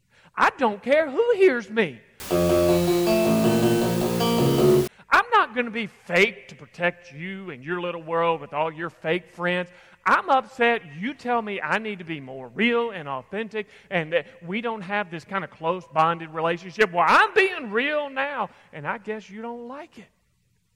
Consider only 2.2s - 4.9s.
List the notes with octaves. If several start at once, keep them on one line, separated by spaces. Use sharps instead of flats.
F2
F2
F3
F3
A3
A1
A#2
A#2
A#1
A#1
A#3
C#2
D2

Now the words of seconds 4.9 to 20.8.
I'm not going to be fake to protect you and your little world with all your fake friends. I'm upset. You tell me I need to be more real and authentic and that we don't have this kind of close bonded relationship. Well, I'm being real now, and I guess you don't like it.